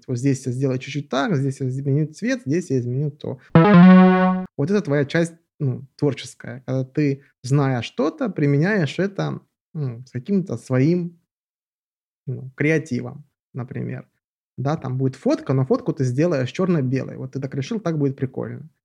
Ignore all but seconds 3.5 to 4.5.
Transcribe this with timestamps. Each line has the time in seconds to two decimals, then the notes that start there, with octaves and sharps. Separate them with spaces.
3.55 E3
3.64 G#3
3.74 F3
3.83 F#3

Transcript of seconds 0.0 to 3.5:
Вот здесь я сделаю чуть-чуть так, здесь я изменю цвет, здесь я изменю то.